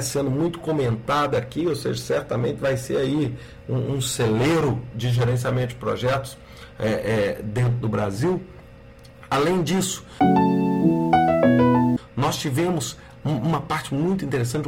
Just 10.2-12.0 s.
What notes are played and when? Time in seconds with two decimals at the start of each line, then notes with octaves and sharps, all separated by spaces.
10.21 C#3 F#3 A3 F#5
10.36 A5
10.81 E3 B3 E4
11.13 F#5
11.28 E5
11.43 B2 B3 E4 C#5
11.59 B4
11.74 A5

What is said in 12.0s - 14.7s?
nós tivemos uma parte muito interessante,